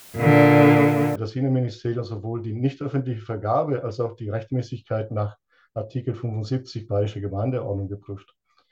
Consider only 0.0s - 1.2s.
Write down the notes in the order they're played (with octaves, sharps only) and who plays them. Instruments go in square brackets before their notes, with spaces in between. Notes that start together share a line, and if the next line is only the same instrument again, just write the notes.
[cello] A#2 D3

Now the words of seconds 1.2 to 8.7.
das Innenministerium sowohl die nicht öffentliche Vergabe als auch die Rechtmäßigkeit nach Artikel 75 Bayerische Gemeindeordnung geprüft